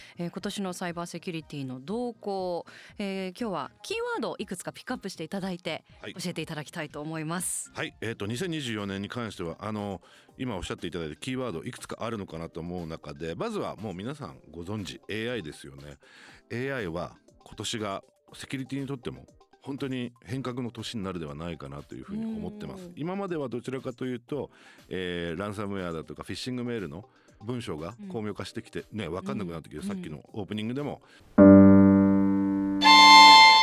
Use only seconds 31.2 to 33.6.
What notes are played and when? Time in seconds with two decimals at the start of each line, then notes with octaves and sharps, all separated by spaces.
31.38 G2
32.83 A5 C6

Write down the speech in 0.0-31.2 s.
えー今年のサイバーセキュリティの動向、えー今日はキーワードをいくつかピックアップしていただいてはい教えていただきたいと思います。はい、えー、と2024年に関してはあの 今おっしゃっていただいたキーワードいくつかあるのかなと思う中でまずはもう皆さんご存知 AI ですよね AI は今年が セキュリティにとっても本当に変革の年になるではないかなというふうに思ってます。うん。今まではどちらかというと、えーランサムウェアだとかフィッシングメールの文章が巧妙化してきてね分かんなくなってきて、うん。さっきのオープニングでも